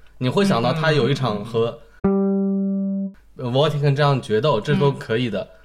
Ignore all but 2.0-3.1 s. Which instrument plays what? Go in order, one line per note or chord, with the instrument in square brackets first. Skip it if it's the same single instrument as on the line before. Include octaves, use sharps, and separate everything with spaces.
[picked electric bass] G3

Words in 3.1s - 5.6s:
呃 Vatican 这样决斗，这都可以的。